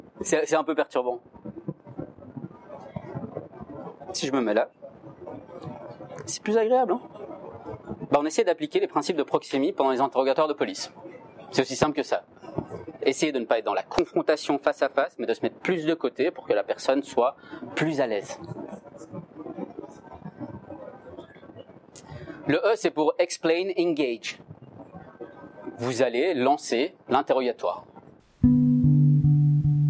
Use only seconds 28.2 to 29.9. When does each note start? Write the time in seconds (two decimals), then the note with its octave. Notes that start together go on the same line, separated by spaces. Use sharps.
28.44 D3 B3
28.84 D3
29.24 D3
29.64 D3